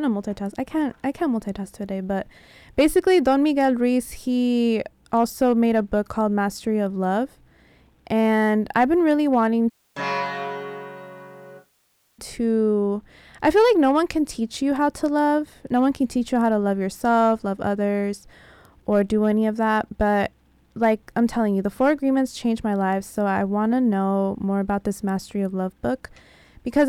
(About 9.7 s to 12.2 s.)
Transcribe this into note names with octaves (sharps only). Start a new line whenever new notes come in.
C#3 F#3 G#3